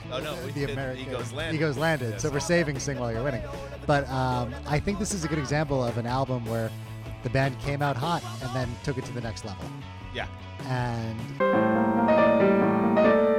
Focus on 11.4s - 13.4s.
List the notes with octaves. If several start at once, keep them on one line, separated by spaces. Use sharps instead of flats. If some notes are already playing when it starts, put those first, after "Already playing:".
Already playing: G3 C5
A2
A#3
A#3
D#5
A2 D5
G3
A2
A#3
D#5
A3 D5